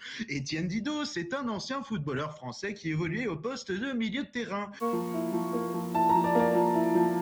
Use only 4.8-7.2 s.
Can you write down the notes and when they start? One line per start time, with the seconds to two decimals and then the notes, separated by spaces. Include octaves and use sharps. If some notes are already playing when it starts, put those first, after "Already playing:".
Already playing: A#3 C#6
4.93 F3
5.14 E4
5.33 F3
5.53 A#3
5.74 F3
5.94 E4 A5
6.09 A#5
6.15 F3
6.24 D5
6.35 A#3 D5
6.55 F3
6.75 E4
6.95 F3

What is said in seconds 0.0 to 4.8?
Étienne Didot, c'est un ancien footballeur français qui évoluait au poste de milieu de terrain.